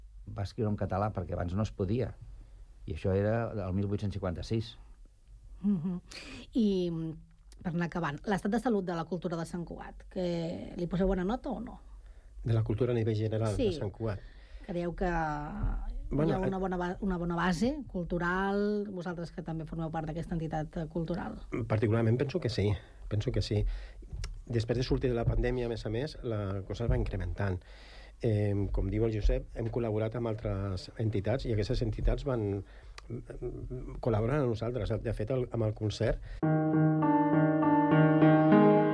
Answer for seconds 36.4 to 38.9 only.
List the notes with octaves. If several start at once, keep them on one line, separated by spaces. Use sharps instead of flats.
D#3
D#3
D4
D#3
D4
D#3
D#3
G#3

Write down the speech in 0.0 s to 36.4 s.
va escriure en català perquè abans no es podia. I això era el 1856. Mm -hmm. I per anar acabant, l'estat de salut de la cultura de Sant Cugat, que li poseu bona nota o no? De la cultura a nivell general Sí. de Sant Cugat. Creieu que Bueno, hi ha eh, una bona, ba- una bona base cultural, vosaltres que també formeu part d'aquesta entitat eh, cultural? Particularment penso que sí, penso que sí. Després de sortir de la pandèmia, a més a més, la cosa es va incrementant. Eh, com diu el Josep, hem col·laborat amb altres entitats i aquestes entitats van col·laboren amb nosaltres. De fet, el, amb el concert,